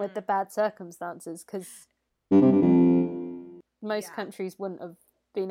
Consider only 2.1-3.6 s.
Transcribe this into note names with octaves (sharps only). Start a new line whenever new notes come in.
G2
C3
G2
F2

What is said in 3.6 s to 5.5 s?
most yeah. countries wouldn't have been